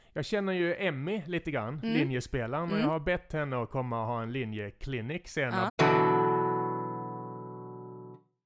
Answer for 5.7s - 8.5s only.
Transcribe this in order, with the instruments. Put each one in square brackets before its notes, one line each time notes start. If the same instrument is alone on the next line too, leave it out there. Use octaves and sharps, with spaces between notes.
[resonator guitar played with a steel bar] B2 D3 E3 F#3 F#4 A4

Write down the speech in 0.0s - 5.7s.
Jag känner ju Emmy lite grann, Mm. linjespelaren, och Mm. jag har bett henne att komma och ha en linjeklinik sen när Ja.